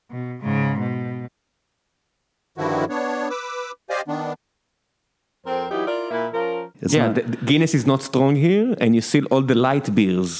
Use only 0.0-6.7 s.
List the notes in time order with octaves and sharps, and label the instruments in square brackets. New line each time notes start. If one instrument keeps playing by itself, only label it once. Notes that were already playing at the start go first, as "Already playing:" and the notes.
[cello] B2
G#2 C#3
B2
[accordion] G2 D3 D#3 F3 E4 F#4
B3 D4 C#5
B4 D6 E6
G4 C5 D5 D#5 F5 G#5
D#3 B3 D4
[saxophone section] F2 C4 A#4 C5
E3 F#3 D#4 E4 G4
E4 F4 A#4 D5
A#2 A#3 E4
F3 C#4 F4 A#4